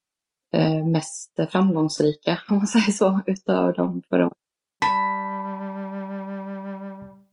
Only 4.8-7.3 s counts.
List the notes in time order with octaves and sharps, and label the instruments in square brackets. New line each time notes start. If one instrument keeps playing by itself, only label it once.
[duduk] G3 [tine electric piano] A5 [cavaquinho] B5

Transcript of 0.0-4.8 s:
uh, mest framgångsrika, om man säger så, utav dem förra året.